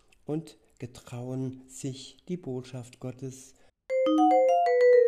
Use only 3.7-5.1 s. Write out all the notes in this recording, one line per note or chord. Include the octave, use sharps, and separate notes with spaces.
C5
D#4
F#5
C5
F5
B4
B4
A#4